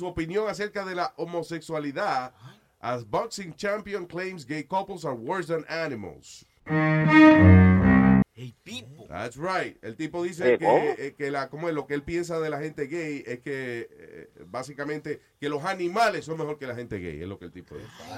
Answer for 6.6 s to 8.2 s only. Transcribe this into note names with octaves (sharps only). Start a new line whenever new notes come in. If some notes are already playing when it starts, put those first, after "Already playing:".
D#3
D#4
F#2
C2